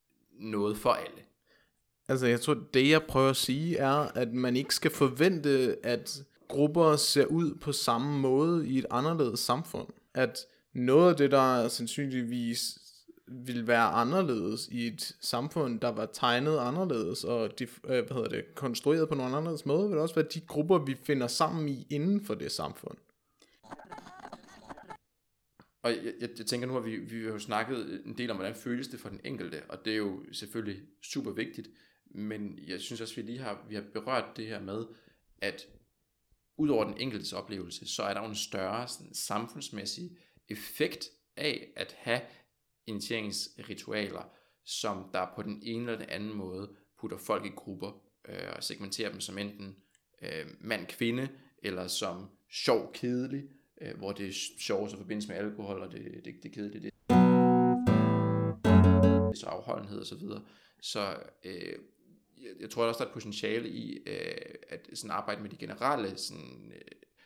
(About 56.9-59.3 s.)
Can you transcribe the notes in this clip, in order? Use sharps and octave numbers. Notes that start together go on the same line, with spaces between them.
B2 F#3 B3
A2 E3 G3
F#2 E3 G3 A3 C#4
A3 C#4
A3 C#4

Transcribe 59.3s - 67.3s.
er så afholdenhed og så videre. Så øh, jeg, jeg tror også, der er et potentiale i øh, at sådan arbejde med de generelle sådan, øh,